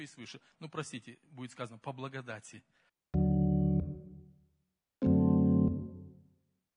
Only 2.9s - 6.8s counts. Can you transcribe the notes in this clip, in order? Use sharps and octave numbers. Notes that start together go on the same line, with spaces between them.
D#2 D3 F#3
F#2 D3 F#3 A3 C4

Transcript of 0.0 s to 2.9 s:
и свыше. Ну, простите, будет сказано, по благодати.